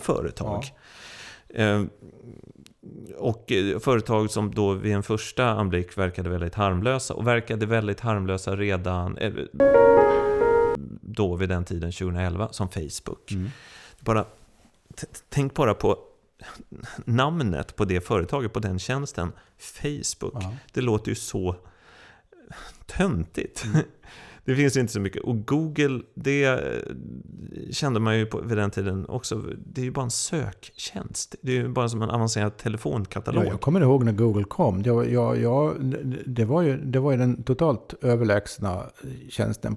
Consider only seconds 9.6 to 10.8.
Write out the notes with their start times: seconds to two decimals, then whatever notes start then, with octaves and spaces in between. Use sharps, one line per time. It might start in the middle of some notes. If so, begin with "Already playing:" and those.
Already playing: C#4 C#5
9.74 A#4
9.97 G#4
10.41 A#4